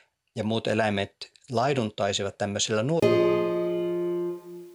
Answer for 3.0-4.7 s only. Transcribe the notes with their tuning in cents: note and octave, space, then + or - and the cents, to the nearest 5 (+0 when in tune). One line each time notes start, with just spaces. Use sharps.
F3 +0 G#4 +0 D#5 -5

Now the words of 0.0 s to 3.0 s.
ja muut eläimet laiduntaisivat tämmöisillä